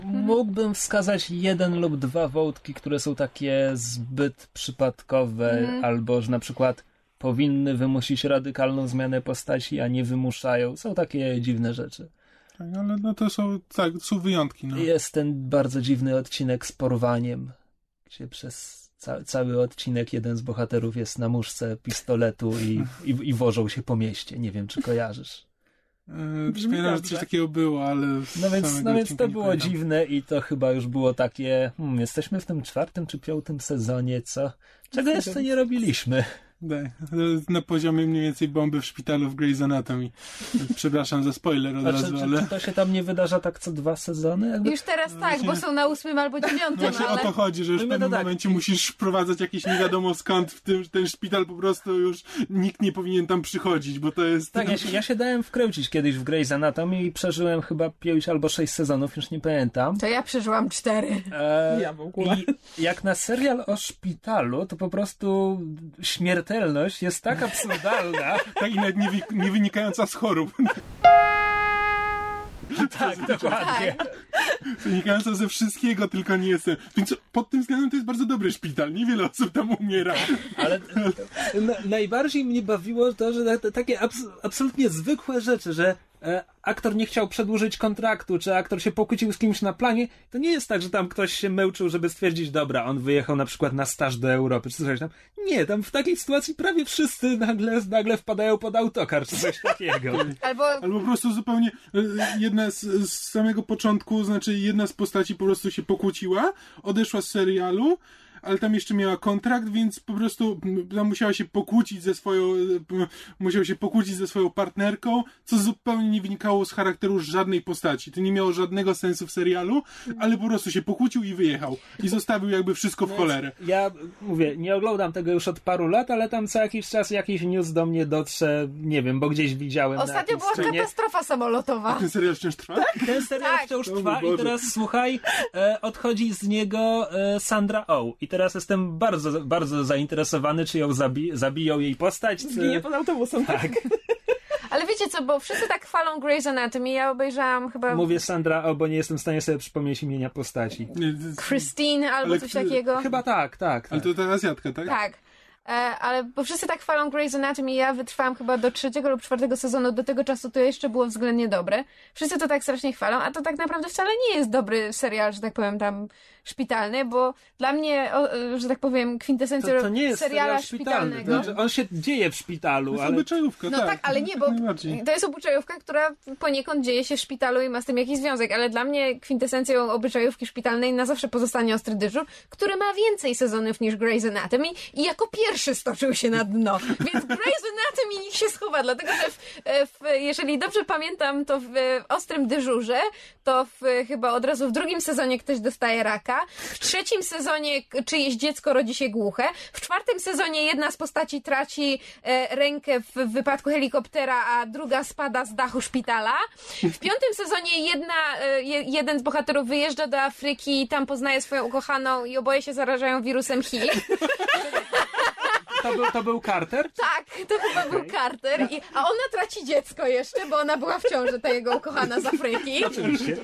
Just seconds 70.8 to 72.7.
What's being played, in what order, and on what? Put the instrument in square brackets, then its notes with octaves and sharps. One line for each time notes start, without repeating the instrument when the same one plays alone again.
[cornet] G#4 [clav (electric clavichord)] F5